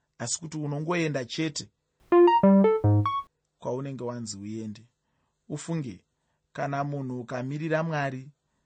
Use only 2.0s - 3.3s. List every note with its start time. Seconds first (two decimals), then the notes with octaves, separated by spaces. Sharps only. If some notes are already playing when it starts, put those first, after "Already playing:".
2.12 F4
2.27 A#5
2.43 G3
2.64 A4
2.84 G#2
3.06 C#6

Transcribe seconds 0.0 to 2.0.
asi kuti unongoenda chete